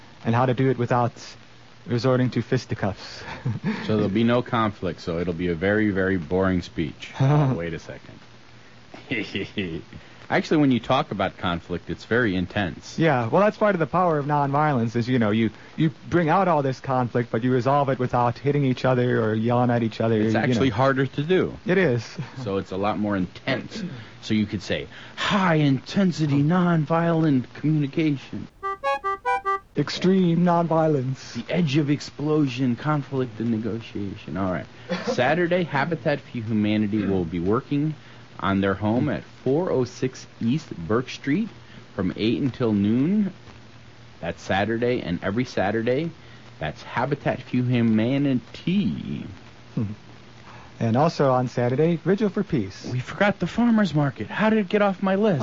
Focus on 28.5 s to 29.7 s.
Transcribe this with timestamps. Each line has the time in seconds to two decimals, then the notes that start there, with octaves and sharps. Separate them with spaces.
28.63 G4
28.84 C#5 G#5
29.04 G4
29.25 B4 G5
29.45 G4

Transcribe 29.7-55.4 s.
Extreme nonviolence. The edge of explosion, conflict, and negotiation. All right. Saturday, Habitat for Humanity will be working on their home at 406 East Burke Street from 8 until noon. That's Saturday, and every Saturday, that's Habitat for Humanity. Hmm. And also on Saturday, Vigil for Peace. We forgot the farmers market. How did it get off my list?